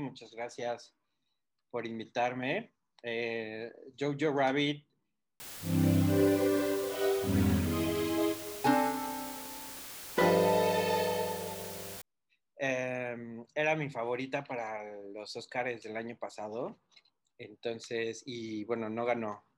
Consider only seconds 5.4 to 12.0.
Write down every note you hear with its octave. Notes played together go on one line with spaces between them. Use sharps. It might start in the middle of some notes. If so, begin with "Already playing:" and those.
G2 E3 C4 D4
D4 G4 B4 C5 D5
G4 B4 D#5 E5 F#5
F2 G#2 D#3 G3 B3 C#4
E4 G#4 D#5 C6
C4 D4 A4 G#5
G2 F3 A4 B4 D#5 A5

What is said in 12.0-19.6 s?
eh, era mi favorita para los Oscars del año pasado. Entonces, y bueno, no ganó